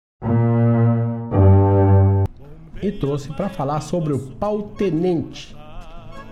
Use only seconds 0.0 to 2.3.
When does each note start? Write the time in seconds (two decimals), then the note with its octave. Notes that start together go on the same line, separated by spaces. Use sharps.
0.24 A#2
1.30 G2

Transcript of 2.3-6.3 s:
e trouxe para falar sobre o pau tenente